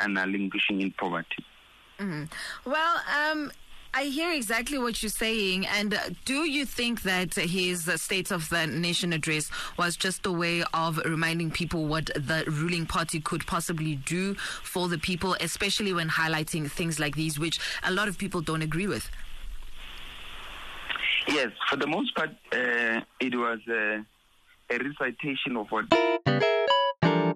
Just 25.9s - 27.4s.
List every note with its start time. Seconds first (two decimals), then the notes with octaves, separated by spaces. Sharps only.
25.92 E4 F4 A#4
26.26 C#3 G3 B3
26.40 G#4 A#4 E5
26.68 C#5 B5
27.03 E3 F3 G3 D4 A4 A#4